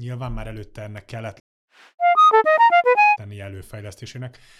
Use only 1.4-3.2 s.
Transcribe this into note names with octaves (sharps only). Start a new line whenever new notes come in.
F5
D#6
A4
D#5
A#5
F5
B4
G#5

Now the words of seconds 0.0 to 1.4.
Nyilván már előtte ennek kellett